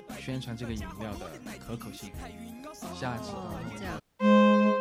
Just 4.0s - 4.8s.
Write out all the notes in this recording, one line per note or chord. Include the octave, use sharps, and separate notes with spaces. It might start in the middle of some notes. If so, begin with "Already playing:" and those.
G#3 C5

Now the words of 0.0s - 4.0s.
宣传这个饮料的可口性，下一次的话哦这样。